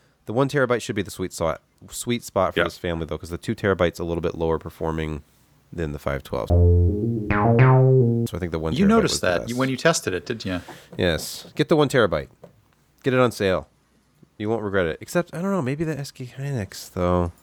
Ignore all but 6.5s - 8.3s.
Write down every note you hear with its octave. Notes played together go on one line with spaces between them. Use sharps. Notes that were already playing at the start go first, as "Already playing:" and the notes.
Already playing: F2
G#2
A#2
G#2
G#2
A#2
C3
A#2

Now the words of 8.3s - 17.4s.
So I think the 1 terabyte. You terabyte noticed was that best. when you tested it, didn't you? Yes. Get the 1 terabyte. Get it on sale. You won't regret it. Except I don't know, maybe the SK Hynix though.